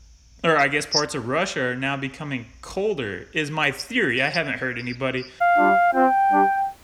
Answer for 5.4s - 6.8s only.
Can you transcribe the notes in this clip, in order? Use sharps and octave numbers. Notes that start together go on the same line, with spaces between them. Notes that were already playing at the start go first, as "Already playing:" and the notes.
Already playing: F5
G3 D4 F4
C4 F4 G5
G3 D4 G4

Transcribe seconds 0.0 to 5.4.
or I guess parts of Russia are now becoming colder is my theory. I haven't heard anybody